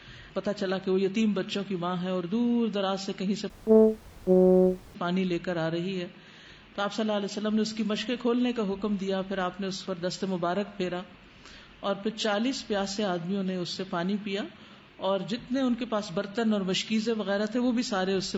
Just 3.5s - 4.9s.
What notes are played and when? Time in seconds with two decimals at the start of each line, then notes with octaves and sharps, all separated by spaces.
3.68 A3
4.28 F#3